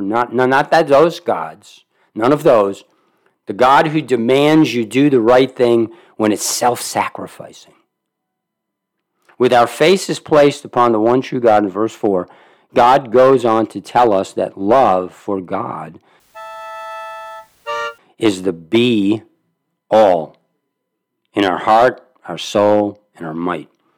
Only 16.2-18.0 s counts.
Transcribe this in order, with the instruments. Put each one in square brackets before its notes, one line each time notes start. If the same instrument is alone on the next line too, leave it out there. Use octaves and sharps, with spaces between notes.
[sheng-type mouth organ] E5 A5
[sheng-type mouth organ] A#4 A#5 F6 [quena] D5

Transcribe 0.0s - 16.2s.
Not, no, not that those gods. None of those. The God who demands you do the right thing when it's self sacrificing. With our faces placed upon the one true God in verse 4, God goes on to tell us that love for God